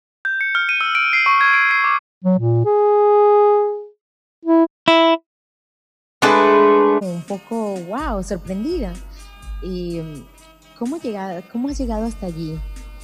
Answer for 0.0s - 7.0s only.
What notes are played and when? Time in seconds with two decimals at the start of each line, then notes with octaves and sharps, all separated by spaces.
0.25 G6
0.41 C#7
0.55 F6
0.69 D#7
0.81 E6
0.95 D7
1.13 C7
1.26 C#6
1.41 G#6
1.54 D7
1.71 C7
1.84 D6
2.24 F#3
2.39 A#2
2.65 G#4
4.45 E4
4.88 E4
6.22 G#3 A3 D4 B4